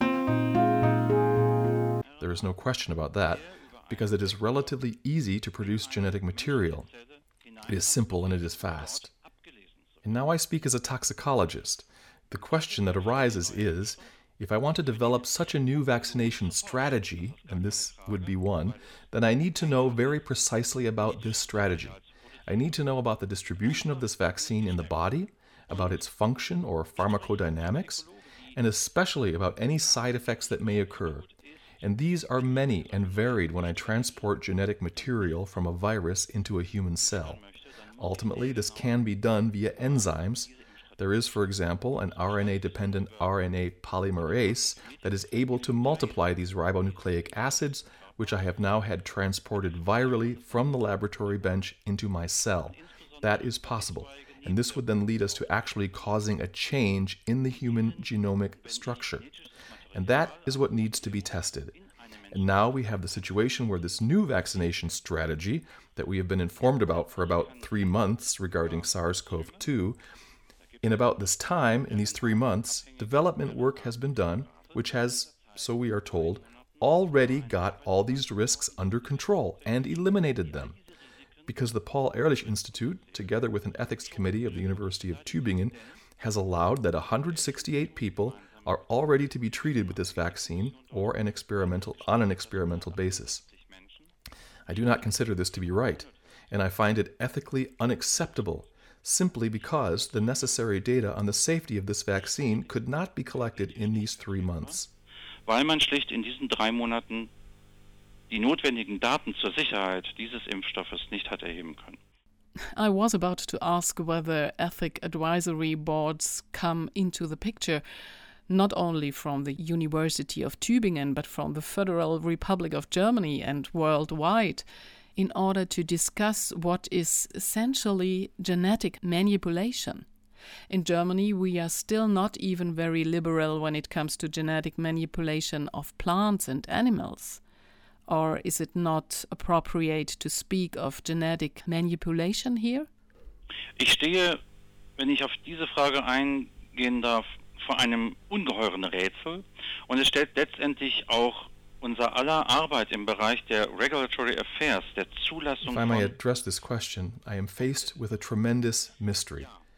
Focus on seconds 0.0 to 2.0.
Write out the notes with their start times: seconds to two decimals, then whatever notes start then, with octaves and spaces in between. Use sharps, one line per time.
0.01 C4 F4
0.27 A#2 D#4
0.55 G#3 F4
0.82 A#2 D#4
1.10 G#4
1.37 A#2
1.65 F4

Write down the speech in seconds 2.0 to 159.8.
There is no question about that, because it is relatively easy to produce genetic material. It is simple and it is fast. And now I speak as a toxicologist. The question that arises is if I want to develop such a new vaccination strategy, and this would be one, then I need to know very precisely about this strategy. I need to know about the distribution of this vaccine in the body, about its function or pharmacodynamics, and especially about any side effects that may occur. And these are many and varied when I transport genetic material from a virus into a human cell. Ultimately, this can be done via enzymes. There is, for example, an RNA dependent RNA polymerase that is able to multiply these ribonucleic acids, which I have now had transported virally from the laboratory bench into my cell. That is possible, and this would then lead us to actually causing a change in the human genomic structure. And that is what needs to be tested. And now we have the situation where this new vaccination strategy that we have been informed about for about three months regarding SARS CoV 2, in about this time, in these three months, development work has been done, which has, so we are told, already got all these risks under control and eliminated them. Because the Paul Ehrlich Institute, together with an ethics committee of the University of Tübingen, has allowed that 168 people are already to be treated with this vaccine or an experimental on an experimental basis. I do not consider this to be right, and I find it ethically unacceptable simply because the necessary data on the safety of this vaccine could not be collected in these three months. Weil man schlicht in diesen drei Monaten die notwendigen Daten zur Sicherheit dieses Impfstoffes nicht hat erheben können. I was about to ask whether ethic advisory boards come into the picture, not only from the University of Tübingen, but from the Federal Republic of Germany and worldwide, in order to discuss what is essentially genetic manipulation. In Germany, we are still not even very liberal when it comes to genetic manipulation of plants and animals. Or is it not appropriate to speak of genetic manipulation here? Ich stehe, wenn ich auf diese Frage eingehen darf, vor einem ungeheuren Rätsel und es stellt letztendlich auch unser aller Arbeit im Bereich der Regulatory Affairs, der Zulassung If I may address this question, I am faced with a tremendous mystery,